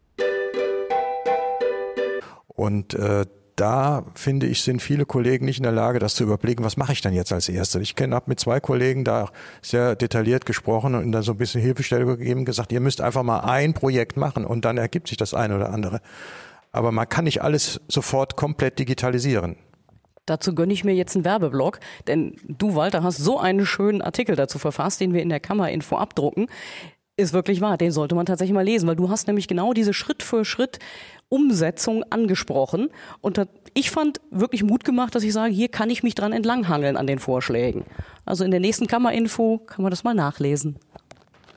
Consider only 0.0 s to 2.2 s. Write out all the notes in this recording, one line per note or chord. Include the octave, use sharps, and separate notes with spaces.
G4 B4 D5
G4 B4 D5
B4 E5 G5
B4 E5 G5
G4 B4 D5
G4 B4 D5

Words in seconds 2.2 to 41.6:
Und äh, da finde ich, sind viele Kollegen nicht in der Lage, das zu überblicken, was mache ich dann jetzt als Erster. Ich habe mit zwei Kollegen da sehr detailliert gesprochen und da so ein bisschen Hilfestellung gegeben, gesagt, ihr müsst einfach mal ein Projekt machen und dann ergibt sich das eine oder andere. Aber man kann nicht alles sofort komplett digitalisieren. Dazu gönne ich mir jetzt einen Werbeblock, denn du, Walter, hast so einen schönen Artikel dazu verfasst, den wir in der Kammerinfo abdrucken. Ist wirklich wahr, den sollte man tatsächlich mal lesen, weil du hast nämlich genau diese Schritt für Schritt Umsetzung angesprochen. Und ich fand wirklich Mut gemacht, dass ich sage, hier kann ich mich dran entlanghangeln an den Vorschlägen. Also in der nächsten Kammerinfo kann man das mal nachlesen.